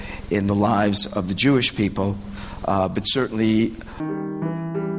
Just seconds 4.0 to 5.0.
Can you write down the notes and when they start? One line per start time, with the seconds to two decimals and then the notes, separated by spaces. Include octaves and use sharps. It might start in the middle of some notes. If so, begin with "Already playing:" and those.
Already playing: D#3
4.09 G3
4.42 E3
4.75 G3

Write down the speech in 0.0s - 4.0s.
in the lives of the Jewish people, uh, but certainly